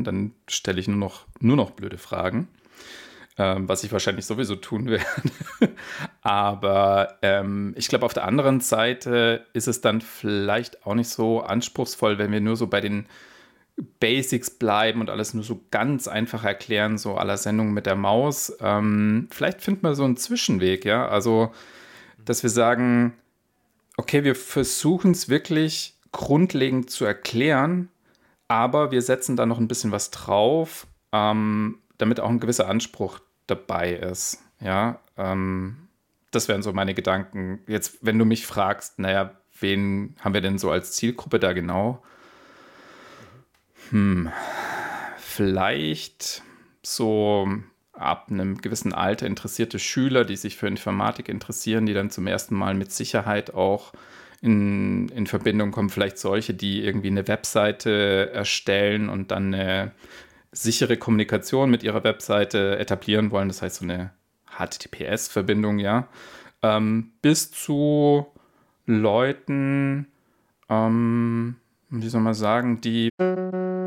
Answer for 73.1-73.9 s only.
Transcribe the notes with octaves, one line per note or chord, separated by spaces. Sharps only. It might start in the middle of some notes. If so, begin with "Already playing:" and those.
F#3
F#3
F#3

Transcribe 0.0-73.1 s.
Dann stelle ich nur noch, nur noch blöde Fragen, ähm, was ich wahrscheinlich sowieso tun werde. Aber ähm, ich glaube, auf der anderen Seite ist es dann vielleicht auch nicht so anspruchsvoll, wenn wir nur so bei den Basics bleiben und alles nur so ganz einfach erklären, so aller Sendungen mit der Maus. Ähm, vielleicht finden wir so einen Zwischenweg, ja. Also, dass wir sagen, okay, wir versuchen es wirklich grundlegend zu erklären, aber wir setzen da noch ein bisschen was drauf, ähm, damit auch ein gewisser Anspruch dabei ist. Ja, ähm, das wären so meine Gedanken. Jetzt, wenn du mich fragst, naja, wen haben wir denn so als Zielgruppe da genau? Hm, vielleicht so ab einem gewissen Alter interessierte Schüler, die sich für Informatik interessieren, die dann zum ersten Mal mit Sicherheit auch in, in Verbindung kommen. Vielleicht solche, die irgendwie eine Webseite erstellen und dann eine sichere Kommunikation mit ihrer Webseite etablieren wollen. Das heißt, so eine HTTPS-Verbindung, ja. Ähm, bis zu Leuten, ähm, wie soll man sagen, die